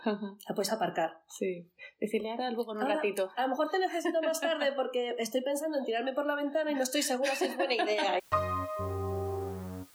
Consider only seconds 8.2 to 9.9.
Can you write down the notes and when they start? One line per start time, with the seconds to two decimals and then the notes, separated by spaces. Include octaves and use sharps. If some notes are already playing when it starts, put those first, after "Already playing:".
8.32 F#2 D#5 C6 D#6
8.79 F#2 G4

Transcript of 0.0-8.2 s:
La puedes aparcar. Sí. Decirle ahora algo con un ratito. A lo mejor te necesito más tarde porque estoy pensando en tirarme por la ventana y no estoy segura si es buena idea.